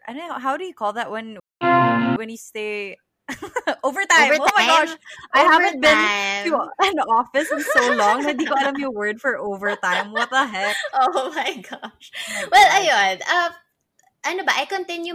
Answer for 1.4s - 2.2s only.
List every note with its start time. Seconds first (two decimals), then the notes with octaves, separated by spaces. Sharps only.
1.62 C3 F4
1.81 A#2
2.01 C3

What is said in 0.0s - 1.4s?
I don't know how do you call that when